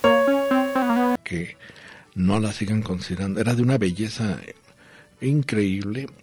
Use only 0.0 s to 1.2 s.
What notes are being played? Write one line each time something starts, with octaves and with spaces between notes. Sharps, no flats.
A#3 C#5
C#4
C4
C4
B3
A#3
B3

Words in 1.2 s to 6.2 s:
que no la sigan considerando. Era de una belleza increíble,